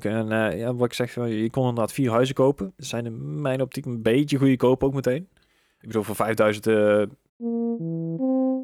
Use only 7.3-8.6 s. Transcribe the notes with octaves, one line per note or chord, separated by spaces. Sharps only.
A#3
E3
C4